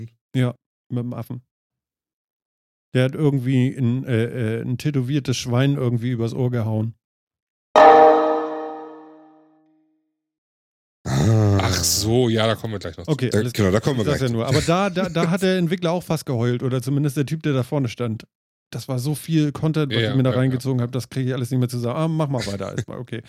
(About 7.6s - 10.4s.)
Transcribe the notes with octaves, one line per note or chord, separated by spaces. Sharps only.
D#3 A3 D#5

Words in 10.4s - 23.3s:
Ach so, ja, da kommen wir gleich noch zu. Okay, Da, alles genau, da kommen wir gleich. ja nur. Aber da, da, da hat der Entwickler auch fast geheult oder zumindest der Typ, der da vorne stand. Das war so viel Content, was Ja, ich mir da ja, ja. reingezogen habe, das kriege ich alles nicht mehr zusammen. Ah, mach mal weiter erstmal, okay.